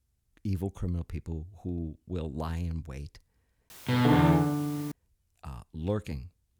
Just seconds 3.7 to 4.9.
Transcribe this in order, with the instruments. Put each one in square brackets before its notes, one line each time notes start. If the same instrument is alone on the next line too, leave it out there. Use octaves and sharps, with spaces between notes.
[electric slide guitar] B2
[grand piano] D3
[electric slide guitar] E2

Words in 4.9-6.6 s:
uh, lurking,